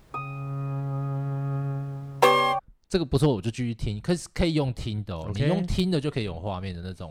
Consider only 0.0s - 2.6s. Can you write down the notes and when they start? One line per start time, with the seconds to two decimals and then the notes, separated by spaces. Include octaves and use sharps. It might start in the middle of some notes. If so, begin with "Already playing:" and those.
0.14 C#3 D#6
2.22 B3 G4 B4 C#5 D5 G5 C6